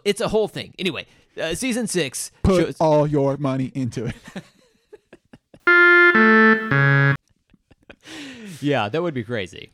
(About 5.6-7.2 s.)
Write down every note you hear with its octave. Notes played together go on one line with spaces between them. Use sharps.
F4
A3
C#3